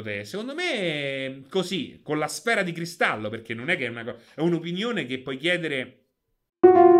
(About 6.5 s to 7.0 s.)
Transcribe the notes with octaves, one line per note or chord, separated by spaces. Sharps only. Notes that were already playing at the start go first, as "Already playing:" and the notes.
F#4
F4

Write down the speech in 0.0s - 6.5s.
te? Secondo me così, con la sfera di cristallo, perché non è che è, una, è un'opinione che puoi chiedere